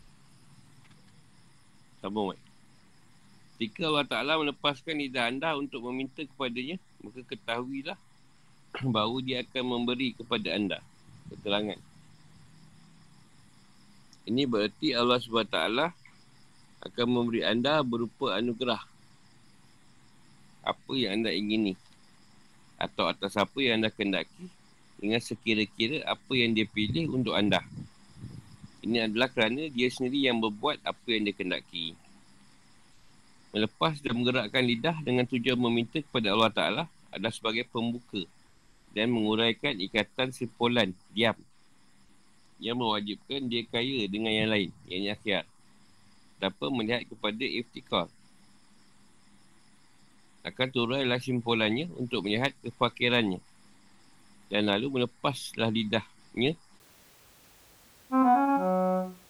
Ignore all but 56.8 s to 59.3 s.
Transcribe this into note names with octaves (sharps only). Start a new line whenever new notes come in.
C4
B3
C#4
C#4
F#3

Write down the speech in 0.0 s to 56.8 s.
Sambung, Mat. Ketika Allah Ta'ala melepaskan lidah anda untuk meminta kepadanya, maka ketahuilah bahawa dia akan memberi kepada anda keterangan. Ini berarti Allah SWT akan memberi anda berupa anugerah apa yang anda ingini atau atas apa yang anda kendaki dengan sekira-kira apa yang dia pilih untuk anda. Ini adalah kerana dia sendiri yang berbuat apa yang dia kendaki. Melepas dan menggerakkan lidah dengan tujuan meminta kepada Allah Ta'ala adalah sebagai pembuka dan menguraikan ikatan simpulan diam yang mewajibkan dia kaya dengan yang lain, yang akhirat. Dapat melihat kepada iftikar. Akan turailah simpulannya untuk melihat kefakirannya dan lalu melepaslah lidahnya